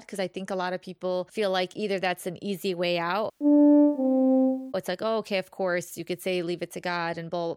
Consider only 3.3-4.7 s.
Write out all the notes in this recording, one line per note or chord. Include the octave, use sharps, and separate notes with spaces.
D4
C4